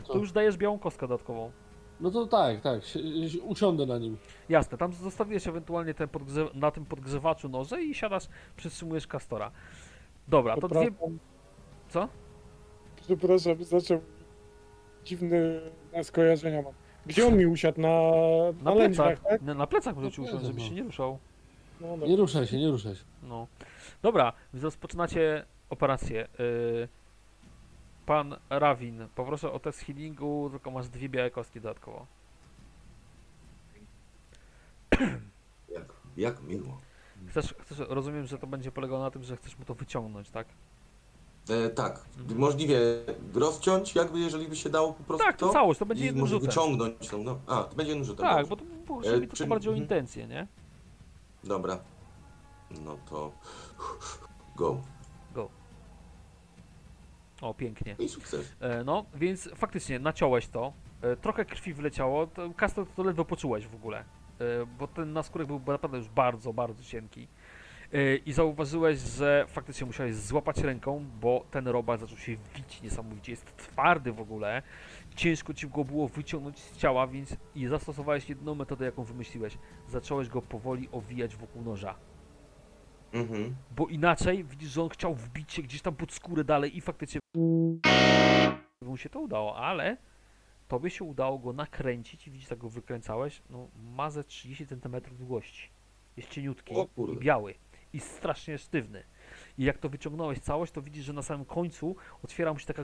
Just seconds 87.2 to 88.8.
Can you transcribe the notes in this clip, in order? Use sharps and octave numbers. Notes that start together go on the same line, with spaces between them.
E3
C2 D#4 F#4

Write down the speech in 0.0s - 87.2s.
to To, już dajesz białą kostkę dodatkową. no to tak, tak. si- si- Usiądę na nim. Jasne, tam zostawiłeś ewentualnie ten podgrze- na tym podgrzewaczu noże i siadasz, przytrzymujesz kastora. Dobra, to dwie... Co? Przepraszam, zaczął dziwne skojarzenia mam. Gdzie on mi usiadł? Na, Na na lędźwach, plecach, tak? na, na plecach może ci usiąść, plecach, żebyś no. się nie ruszał. No, dobra. Nie ruszaj się, nie ruszaj się. No. Dobra, rozpoczynacie operację. Yy, pan Rawin, poproszę o test healingu, tylko masz dwie białe kostki dodatkowo. Jak, jak miło. Chcesz, chcesz, rozumiem, że to będzie polegało na tym, że chcesz mu to wyciągnąć, tak? E, tak, Mhm. możliwie rozciąć, jakby jeżeli by się dało po prostu Tak, to całość, to będzie jednym rzutem. wyciągnąć tą, no. A, to będzie jednym rzutem. Tak, dobrze. bo to, bo E, mi to czyli- bardziej o mhm. intencje, nie? Dobra. No to go. O, pięknie. I sukces. E, no, więc faktycznie naciąłeś to. E, trochę krwi wleciało. To, Kastor, to ledwo poczułeś w ogóle. E, bo ten naskórek był naprawdę już bardzo, bardzo cienki. E, I zauważyłeś, że faktycznie musiałeś złapać ręką, bo ten robak zaczął się wić niesamowicie. Jest twardy w ogóle. Ciężko ci go było wyciągnąć z ciała, więc i zastosowałeś jedną metodę, jaką wymyśliłeś. Zacząłeś go powoli owijać wokół noża. Mhm. Bo inaczej widzisz, że on chciał wbić się gdzieś tam pod skórę dalej i faktycznie